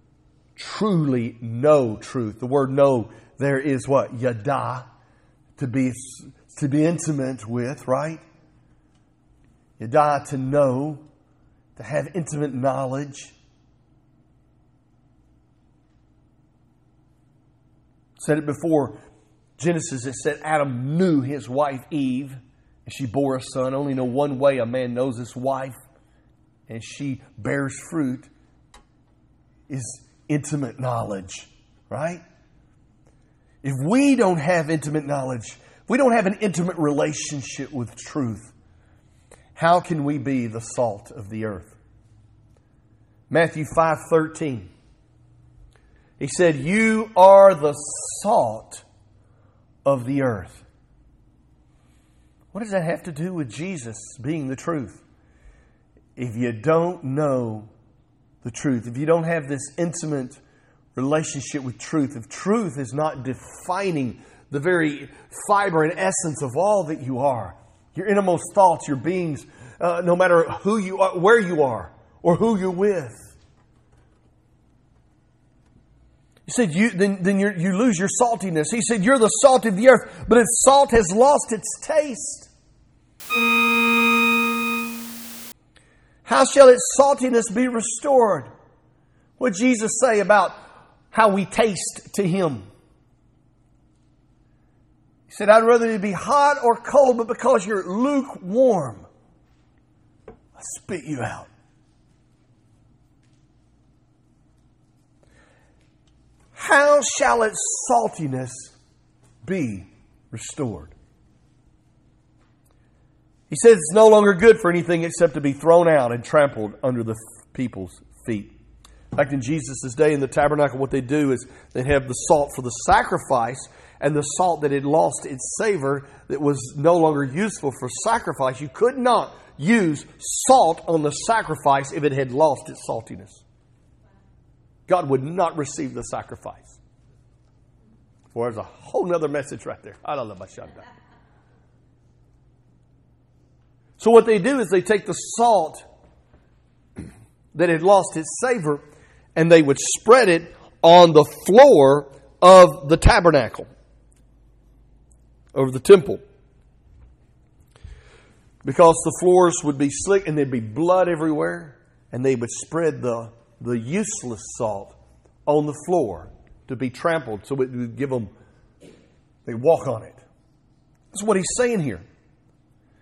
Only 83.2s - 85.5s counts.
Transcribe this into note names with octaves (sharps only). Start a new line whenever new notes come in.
A#3 D#6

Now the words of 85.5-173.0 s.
How shall its saltiness be restored? What did Jesus say about how we taste to Him? He said, I'd rather you be hot or cold, but because you're lukewarm, I spit you out. How shall its saltiness be restored? He says it's no longer good for anything except to be thrown out and trampled under the people's feet. Back in Jesus' day in the tabernacle, what they do is they have the salt for the sacrifice, and the salt that had lost its savor, that was no longer useful for sacrifice. You could not use salt on the sacrifice if it had lost its saltiness. God would not receive the sacrifice. For there's a whole other message right there. I don't know about Shanda. So what they do is they take the salt that had lost its savor and they would spread it on the floor of the tabernacle, over the temple. Because the floors would be slick and there'd be blood everywhere, and they would spread the the useless salt on the floor to be trampled so it would give them, they walk on it. That's what he's saying here.